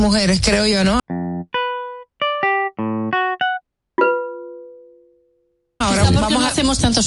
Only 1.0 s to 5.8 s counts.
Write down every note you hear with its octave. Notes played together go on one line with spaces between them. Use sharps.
F2
B4
D5
G4
A2
F#4
F#5
F4 B4